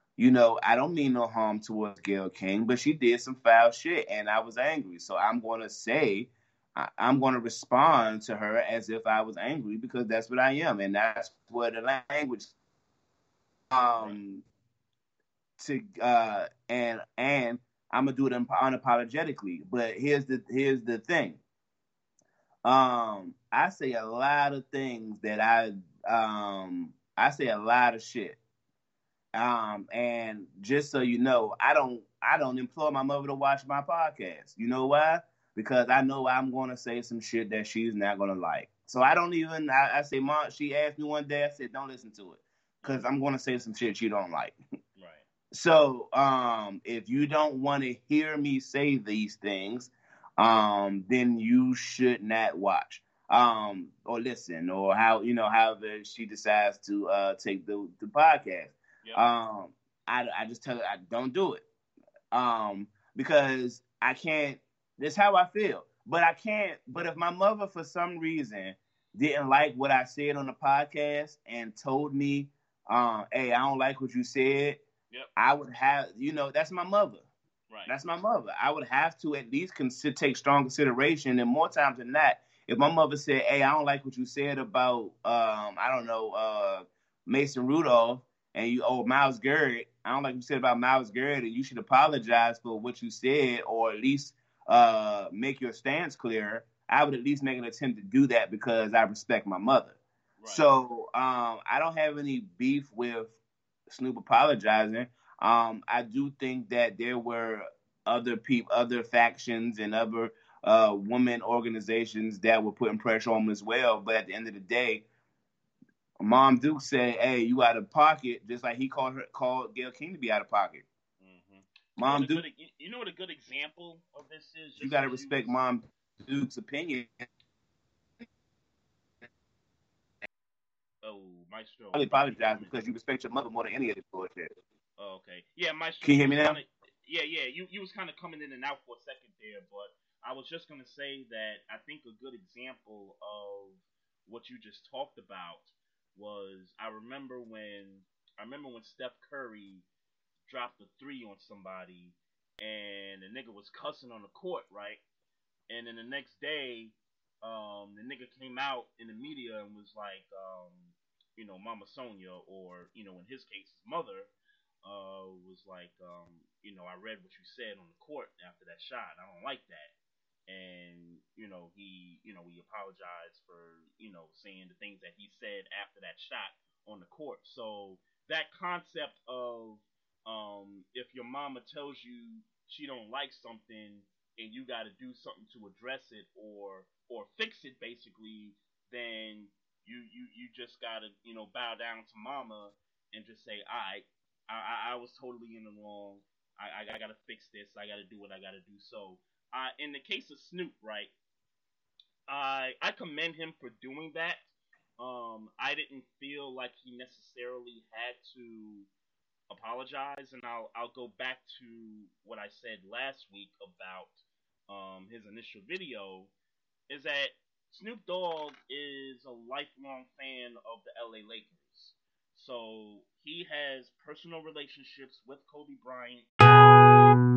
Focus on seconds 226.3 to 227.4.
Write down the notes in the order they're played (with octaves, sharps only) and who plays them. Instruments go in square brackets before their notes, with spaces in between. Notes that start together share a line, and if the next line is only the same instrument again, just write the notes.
[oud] B2 [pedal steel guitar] G#4